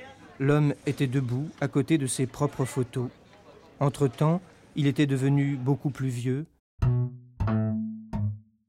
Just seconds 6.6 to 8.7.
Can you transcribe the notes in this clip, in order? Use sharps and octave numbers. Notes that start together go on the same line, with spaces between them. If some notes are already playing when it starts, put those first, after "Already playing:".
B2
G#2
A2
G#2